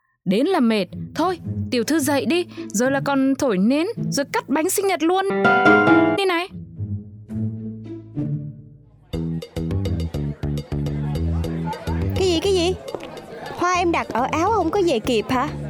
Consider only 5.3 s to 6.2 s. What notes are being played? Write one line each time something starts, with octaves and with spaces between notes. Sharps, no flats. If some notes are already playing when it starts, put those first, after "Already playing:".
Already playing: G3
B3 F5
G#2 F5
E3 F5